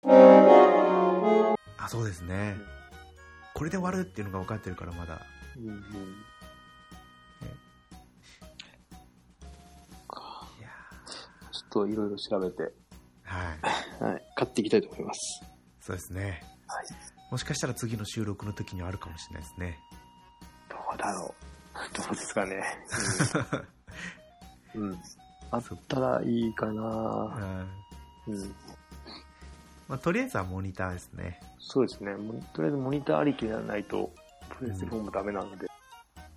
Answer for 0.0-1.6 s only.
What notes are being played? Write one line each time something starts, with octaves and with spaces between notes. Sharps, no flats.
G3 C4 C#4 D#4
D#4 F4 F#4 G#4 D#5
F#3 F4
A3 G#4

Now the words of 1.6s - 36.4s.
あ、そうですねうん。これで終わるっていうのが分かってるからまだ。うんうん。いやちょっといろいろ調べて、ーはい。はい、買っていきたいと思います。そうですね。はい。もしかしたら次の収録の時にはあるかもしれないですね。どうだろう。どうですかね。うん。うん、あったらいいかなうんうん。まあ、とりあえずはモニターですね。そうですね。とりあえずモニターありきじゃないと、プレステ4もダメなので。